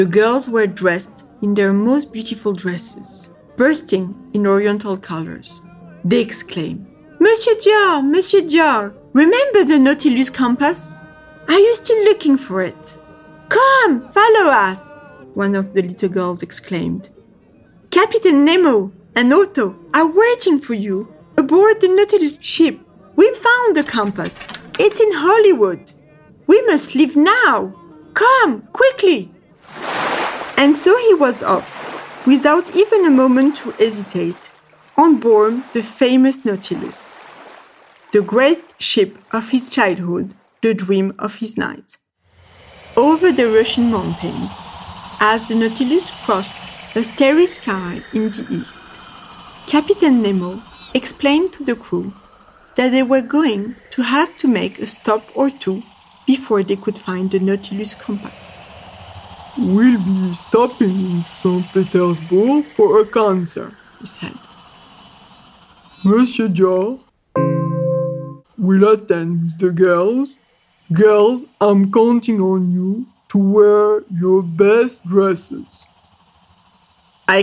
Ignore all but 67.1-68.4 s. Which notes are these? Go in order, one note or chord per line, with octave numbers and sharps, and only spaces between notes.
C#3 E3 C5